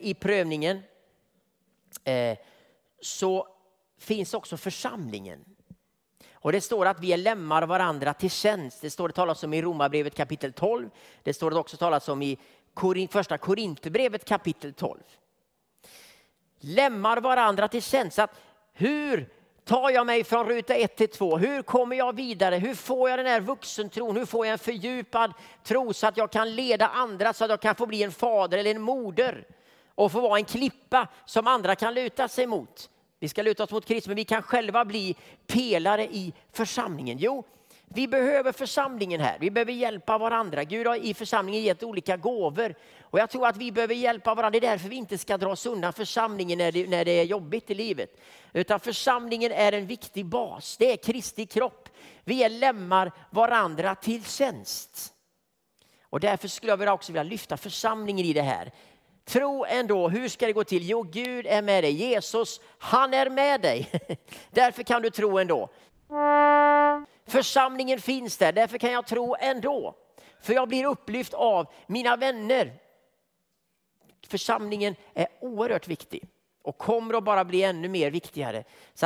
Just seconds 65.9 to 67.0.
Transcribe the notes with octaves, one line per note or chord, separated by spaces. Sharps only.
D4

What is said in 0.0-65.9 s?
i prövningen eh, så finns också församlingen. Och det står att vi är lämmar varandra till tjänst. Det står det talas om i Romarbrevet kapitel 12. Det står det också talas om i första Korinthierbrevet kapitel 12 lämmar varandra till tjänst. Att hur tar jag mig från ruta ett till två? Hur kommer jag vidare? Hur får jag den här vuxentron? Hur får jag en fördjupad tro så att jag kan leda andra, så att jag kan få bli en fader eller en moder och få vara en klippa som andra kan luta sig mot? Vi ska luta oss mot Kristus, men vi kan själva bli pelare i församlingen. Jo, vi behöver församlingen här. Vi behöver hjälpa varandra. Gud har i församlingen gett olika gåvor. Och jag tror att vi behöver hjälpa varandra. Det är därför vi inte ska dra oss undan församlingen när det, när det är jobbigt i livet. Utan församlingen är en viktig bas. Det är Kristi kropp. Vi är lämmar varandra till tjänst. Och därför skulle jag också vilja lyfta församlingen i det här. Tro ändå, hur ska det gå till? Jo, Gud är med dig. Jesus, han är med dig. Därför kan du tro ändå.